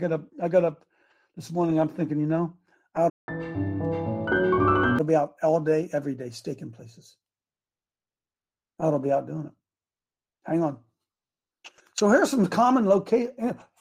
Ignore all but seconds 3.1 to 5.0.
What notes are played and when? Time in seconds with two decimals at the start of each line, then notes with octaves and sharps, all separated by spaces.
3.28 E3 A6
3.55 G2
3.80 E3
4.06 A2
4.27 F#6
4.31 F#3 G6
4.52 C#6
4.57 G2 D6
4.68 E6
4.75 F#6
4.83 B2 G6